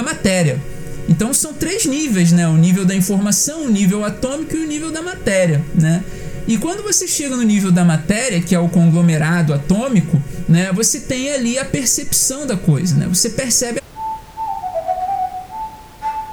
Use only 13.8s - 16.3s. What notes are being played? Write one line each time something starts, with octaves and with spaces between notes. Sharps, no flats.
A5
A5
G5
F#5
E5
F#5
F#5
G5
F#5
A5
A5